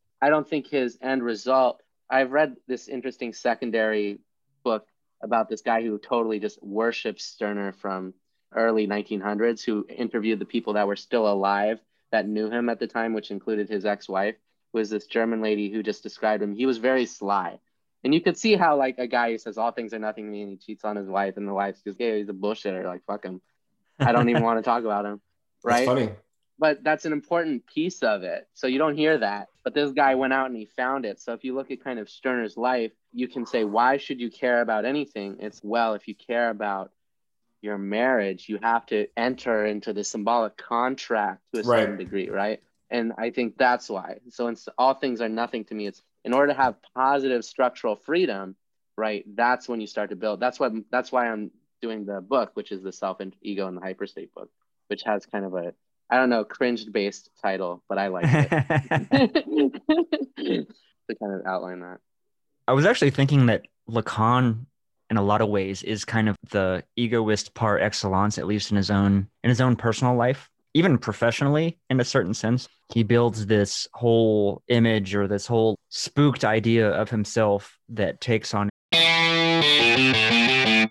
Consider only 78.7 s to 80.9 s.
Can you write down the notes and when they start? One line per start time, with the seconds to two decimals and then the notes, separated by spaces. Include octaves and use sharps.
78.93 E3
79.62 D3
79.79 A#2
79.96 C3
80.14 A2
80.31 A#2
80.48 C3
80.66 A2